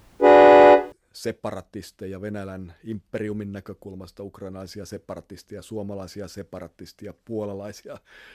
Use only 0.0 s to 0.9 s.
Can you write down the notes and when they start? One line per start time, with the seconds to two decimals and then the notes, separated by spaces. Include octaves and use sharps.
0.22 D4 F#4 G#4 B4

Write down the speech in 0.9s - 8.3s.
separatisteja, Venäjän imperiumin näkökulmasta ukrainalaisia separatisteja, suomalaisia separatisteja, puolalaisia